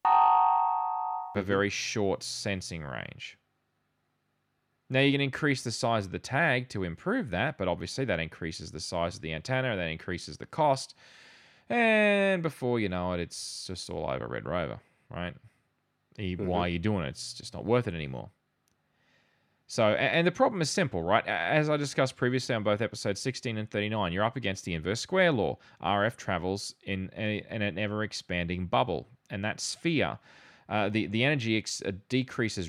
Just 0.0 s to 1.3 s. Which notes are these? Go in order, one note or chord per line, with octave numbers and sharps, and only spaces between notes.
F#5 G5 A5 A#5 C#6 D#6